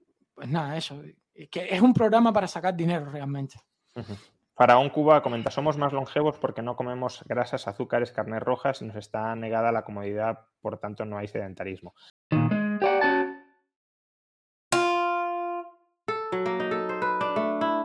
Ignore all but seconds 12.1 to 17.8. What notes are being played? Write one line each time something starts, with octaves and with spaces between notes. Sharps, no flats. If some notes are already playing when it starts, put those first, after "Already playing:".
A#2 D#3
G#3
G4 D5 F#5
C#4 F#4 A5
F4
A4
F#3
A#3
D#4
A4
C5
B4
D4
A3
E4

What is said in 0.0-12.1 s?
pues nada, eso, es que es un programa para sacar dinero realmente. Para un Cuba comenta, somos más longevos porque no comemos grasas, azúcares, carnes rojas y nos está negada la comodidad, por tanto no hay sedentarismo.